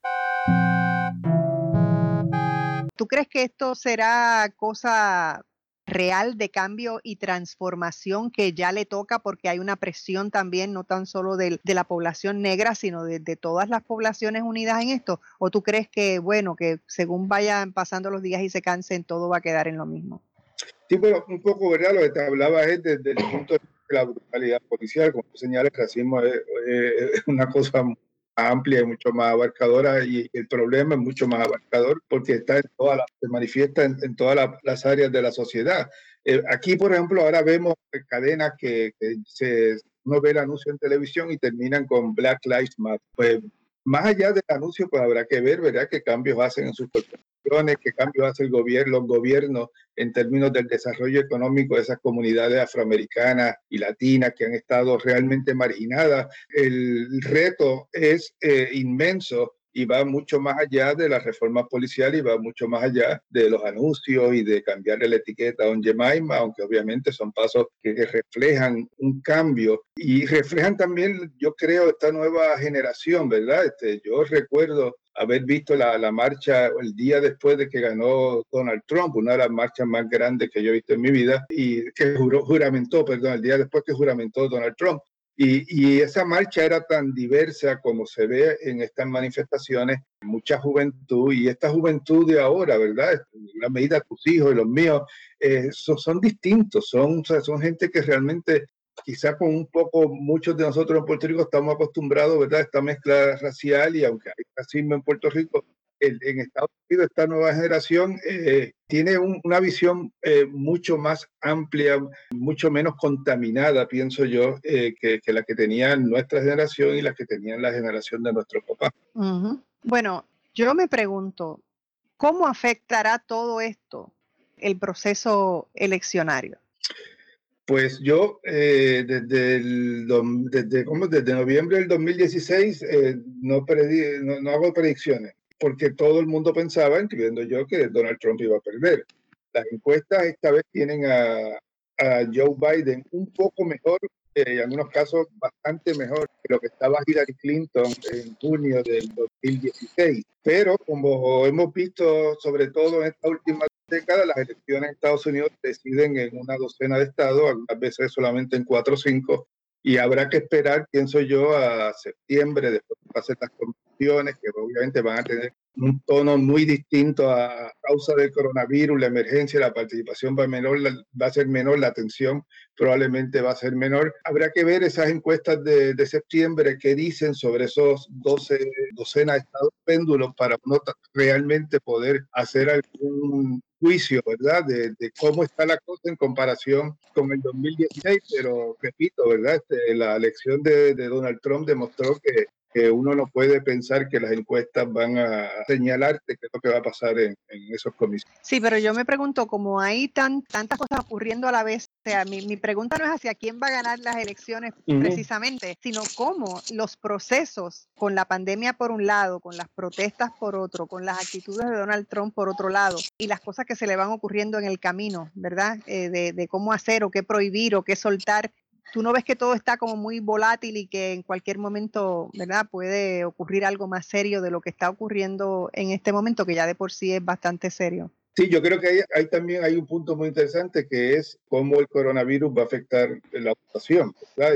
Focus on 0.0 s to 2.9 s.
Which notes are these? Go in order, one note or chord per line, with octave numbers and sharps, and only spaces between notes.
C5 F#5 G5
A#2 F3 C4
C#3 E3
A#2 D#3 F3 G#3
G#4 G5 G#5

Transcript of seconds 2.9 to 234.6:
¿Tú crees que esto será cosa real de cambio y transformación que ya le toca porque hay una presión también no tan solo de, la población negra, sino de, todas las poblaciones unidas en esto? ¿O tú crees que, bueno, que según vayan pasando los días y se cansen, todo va a quedar en lo mismo? Sí, pero un poco, ¿verdad? Lo que te hablaba es desde el punto de la brutalidad policial, como señala, el racismo es, es una cosa amplia y mucho más abarcadora y el problema es mucho más abarcador porque está en toda la, se manifiesta en, todas las áreas de la sociedad. Eh, aquí, por ejemplo, ahora vemos cadenas que, se, uno ve el anuncio en televisión y terminan con Black Lives Matter. Pues más allá del anuncio, pues habrá que ver, ¿verdad?, qué cambios hacen en sus qué cambios hace el gobierno, los gobiernos en términos del desarrollo económico de esas comunidades afroamericanas y latinas que han estado realmente marginadas. El reto es eh, inmenso y va mucho más allá de la reforma policial y va mucho más allá de los anuncios y de cambiarle la etiqueta a un Jemima, aunque obviamente son pasos que reflejan un cambio y reflejan también, yo creo, esta nueva generación, ¿verdad? Este, yo recuerdo haber visto la, la, marcha el día después de que ganó Donald Trump, una de las marchas más grandes que yo he visto en mi vida, y que juró, juramentó, perdón, el día después que juramentó Donald Trump. Y, y, esa marcha era tan diversa como se ve en estas manifestaciones, mucha juventud, y esta juventud de ahora, ¿verdad? La medida de tus hijos y los míos, eh, son, son, distintos, son, son gente que realmente quizá con un poco, muchos de nosotros en Puerto Rico estamos acostumbrados, ¿verdad?, a esta mezcla racial y aunque hay racismo en Puerto Rico, en Estados Unidos esta nueva generación eh, tiene una visión eh, mucho más amplia, mucho menos contaminada, pienso yo, eh, que, la que tenía nuestra generación y la que tenía la generación de nuestros papás. Bueno, yo me pregunto, ¿cómo afectará todo esto el proceso eleccionario? Pues yo eh, desde, desde, ¿cómo? desde noviembre del 2016 eh, no, hago predicciones, porque todo el mundo pensaba, incluyendo yo, que Donald Trump iba a perder. Las encuestas esta vez tienen a, a Joe Biden un poco mejor, eh, en algunos casos bastante mejor que lo que estaba Hillary Clinton en junio del 2016. Pero como hemos visto, sobre todo en esta última década, las elecciones en Estados Unidos deciden en una docena de estados, a veces solamente en cuatro o cinco, y habrá que esperar, pienso yo, a septiembre, después de pasar las convenciones, que obviamente van a tener un tono muy distinto a causa del coronavirus, la emergencia, la participación va menor, va a ser menor, la atención probablemente va a ser menor. Habrá que ver esas encuestas de, de septiembre que dicen sobre esos 12 docenas de estados péndulos para uno realmente poder hacer algún juicio, ¿verdad? De, cómo está la cosa en comparación con el 2016, pero repito, ¿verdad? Este, la elección de, de Donald Trump demostró que que uno no puede pensar que las encuestas van a señalarte qué es lo que va a pasar en, esos comicios. Sí, pero yo me pregunto, como hay tan, tantas cosas ocurriendo a la vez, o sea, mi, mi pregunta no es hacia quién va a ganar las elecciones precisamente, sino cómo los procesos con la pandemia por un lado, con las protestas por otro, con las actitudes de Donald Trump por otro lado, y las cosas que se le van ocurriendo en el camino, ¿verdad? Eh, de, de cómo hacer o qué prohibir o qué soltar tú no ves que todo está como muy volátil y que en cualquier momento, ¿verdad? Puede ocurrir algo más serio de lo que está ocurriendo en este momento, que ya de por sí es bastante serio. Sí, yo creo que hay, también hay un punto muy interesante que es cómo el coronavirus va a afectar la votación, ¿verdad?